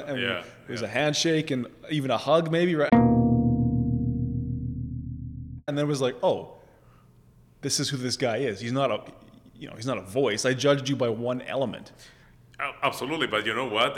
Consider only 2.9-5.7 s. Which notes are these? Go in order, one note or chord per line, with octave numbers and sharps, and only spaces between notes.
D#1 B2 A#3